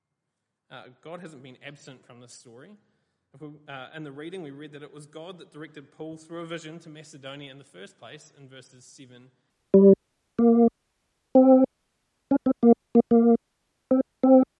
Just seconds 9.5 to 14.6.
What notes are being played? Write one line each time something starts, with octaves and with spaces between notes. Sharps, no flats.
G3
A#3
C4
C#4
C4
A#3
A#3
A#3
C4
C4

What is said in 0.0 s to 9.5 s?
Uh, God hasn't been absent from this story. We, uh, in the reading, we read that it was God that directed Paul through a vision to Macedonia in the first place in verses 7